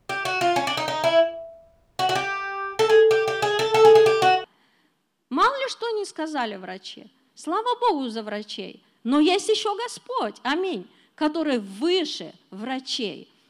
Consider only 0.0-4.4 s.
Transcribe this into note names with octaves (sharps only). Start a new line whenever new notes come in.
G4
F#4
F4
C#4
D4
D#4
D#4
E4
F#4
F#4
G4
A4
G#4
G4
G4
G#4
A4
A4
G#4
G#4
G4
F#4